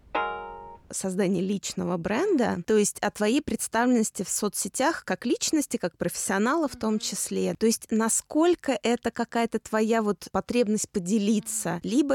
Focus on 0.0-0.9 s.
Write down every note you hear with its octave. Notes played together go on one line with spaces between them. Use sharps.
F#3 G#3 A#4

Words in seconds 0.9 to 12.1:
создания личного бренда, то есть о твоей представленности в соцсетях как личности, как профессионала в том числе. То есть насколько это какая-то твоя вот потребность поделиться, либо